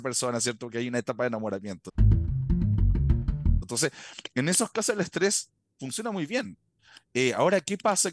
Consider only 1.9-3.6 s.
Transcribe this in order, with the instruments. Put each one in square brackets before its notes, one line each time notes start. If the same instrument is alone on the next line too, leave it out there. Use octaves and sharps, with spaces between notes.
[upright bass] G#1
E2
C3
F3
G#2
F#1
C#2
A#2
D3
D#1